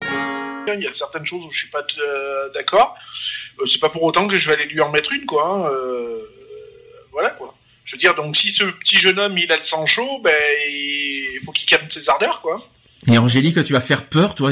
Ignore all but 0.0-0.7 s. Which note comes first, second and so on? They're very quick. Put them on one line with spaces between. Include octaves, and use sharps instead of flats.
A#4 C#5 C#4 G#4 A#3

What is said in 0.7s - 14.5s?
hein. Il y a certaines choses où je suis pas euh, d'accord. Euh, c'est pas pour autant que je vais aller lui en mettre une, quoi. hein. Voilà, quoi. Je veux dire, donc si ce petit jeune homme il a le sang chaud, ben il faut qu'il calme ses ardeurs, quoi. Et Angélique, tu vas faire peur, toi.